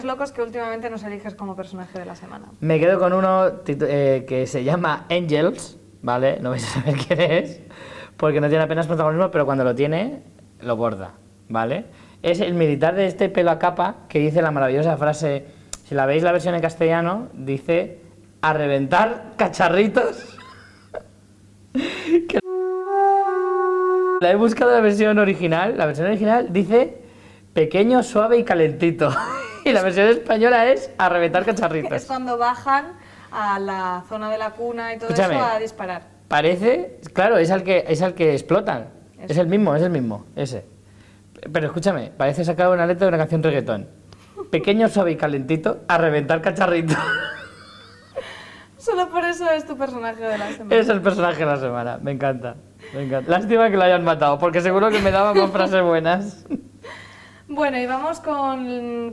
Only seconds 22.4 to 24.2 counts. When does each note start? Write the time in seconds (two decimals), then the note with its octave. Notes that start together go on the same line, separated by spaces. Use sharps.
22.43 F#4
22.84 G4
23.25 F#4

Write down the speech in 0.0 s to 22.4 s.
locos que últimamente nos eliges como personaje de la semana. Me quedo con uno eh, que se llama Angels, ¿vale? No vais a saber quién es, porque no tiene apenas protagonismo, pero cuando lo tiene, lo borda, ¿vale? Es el militar de este pelo a capa que dice la maravillosa frase, si la veis la versión en castellano, dice, a reventar cacharritos. que